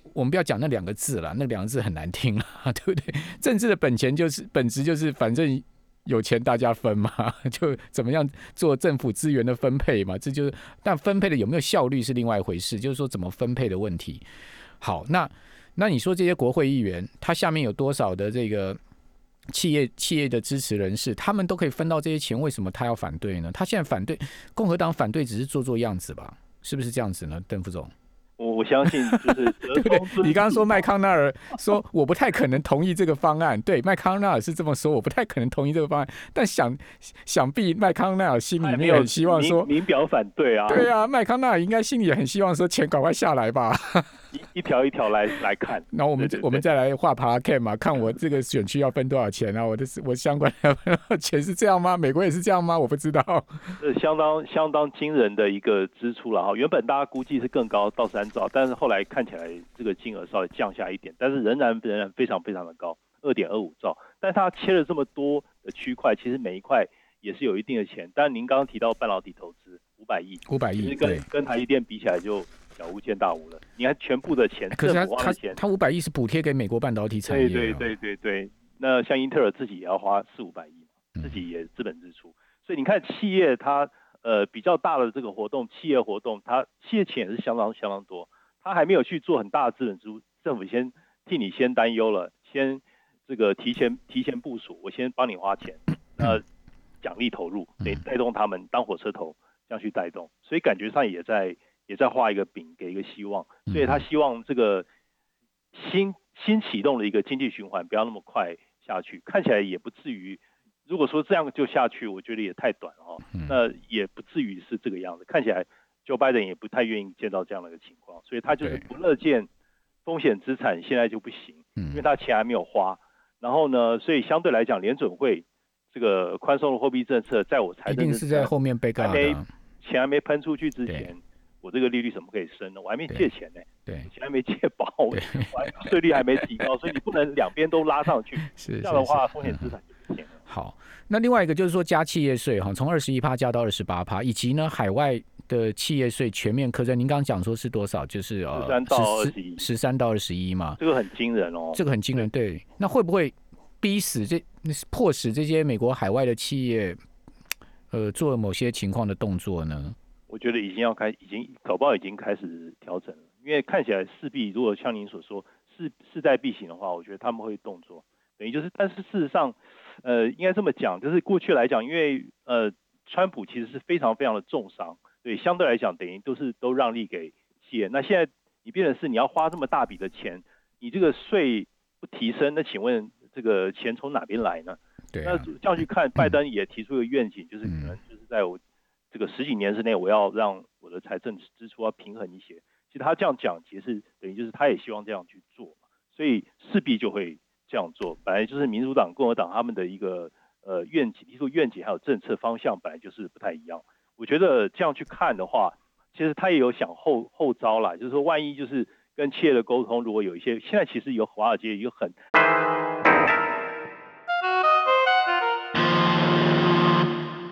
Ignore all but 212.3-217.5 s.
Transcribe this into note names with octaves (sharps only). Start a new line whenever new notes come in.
D#3 E3 G#3 B4 C5 E5
E2 G2 D#3 C4 D#4 E4
A#4 E5 A5
F5
F#4
D#5
C5
F#5
F4
A#4
D#2 F3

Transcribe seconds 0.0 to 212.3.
我们不要讲那两个字了，那两个字很难听了， 对不对？政治的本钱就是本质，就是反正有钱大家分嘛，就怎么样做政府资源的分配嘛，这就是。但分配的有没有效率是另外一回事，就是说怎么分配的问题。好，那那你说这些国会议员，他下面有多少的这个企业企业的支持人士，他们都可以分到这些钱，为什么他要反对呢？他现在反对共和党反对只是做做样子吧？是不是这样子呢，邓副总？我我相信就是 对不对？你刚刚说麦康奈尔说我不太可能同意这个方案，对，麦康奈尔是这么说，我不太可能同意这个方案。但想想必麦康奈尔心里面很希望说明表反对啊，对啊，麦康奈尔应该心里也很希望说钱赶快下来吧。一一条一条来 来看，然后我们我们再来画爬 K 嘛，看我这个选区要分多少钱啊？我的我相关的钱是这样吗？美国也是这样吗？我不知道。是相当相当惊人的一个支出了哈。原本大家估计是更高到三兆，但是后来看起来这个金额稍微降下一点，但是仍然仍然非常非常的高，二点二五兆。但它切了这么多的区块，其实每一块也是有一定的钱。但您刚刚提到半导体投资五百亿，五百亿，其实跟跟台积电比起来就。小巫见大巫了，你看全部的钱，可是他他他五百亿是补贴给美国半导体产业，对对对对对。那像英特尔自己也要花四五百亿嘛，自己也资本支出，所以你看企业它呃比较大的这个活动，企业活动它企业钱也是相当相当多，它还没有去做很大的资本支出，政府先替你先担忧了，先这个提前提前部署，我先帮你花钱，那奖励投入，得带动他们当火车头这样去带动，所以感觉上也在。也在画一个饼，给一个希望，所以他希望这个新新启动的一个经济循环不要那么快下去，看起来也不至于。如果说这样就下去，我觉得也太短了那也不至于是这个样子。看起来，Joe Biden 也不太愿意见到这样的一个情况，所以他就是不乐见 风险资产现在就不行，因为他钱还没有花。然后呢，所以相对来讲，联准会这个宽松的货币政策，在我猜一定是在后面被干的，钱还没喷出去之前。我这个利率怎么可以升呢？我还没借钱呢，对，钱还没借饱，税率还没提高， 所以你不能两边都拉上去，是这样的话风险资产就不行了。好，那另外一个就是说加企业税哈，从二十一趴加到二十八趴，以及呢海外的企业税全面课征。您刚刚讲说是多少？就是呃十三到二十一，十三到二十一嘛，这个很惊人哦，这个很惊人。对，那会不会逼死这迫使这些美国海外的企业呃做某些情况的动作呢？我觉得已经要开，已经搞不好已经开始调整了，因为看起来势必如果像您所说势势在必行的话，我觉得他们会动作，等于就是，但是事实上，呃，应该这么讲，就是过去来讲，因为呃，川普其实是非常非常的重伤，对，相对来讲等于都是都让利给企业，那现在你变成是你要花这么大笔的钱，你这个税不提升，那请问这个钱从哪边来呢？对、那这样去看，拜登也提出一个愿景，就是可能就是在我这个十几年之内，我要让我的财政支出要平衡一些。其实他这样讲，其实等于就是他也希望这样去做，所以势必就会这样做。本来就是民主党、共和党他们的一个呃愿景，提出愿景还有政策方向，本来就是不太一样。我觉得这样去看的话，其实他也有想后后招啦，就是说万一就是跟企业的沟通，如果有一些现在其实有华尔街有很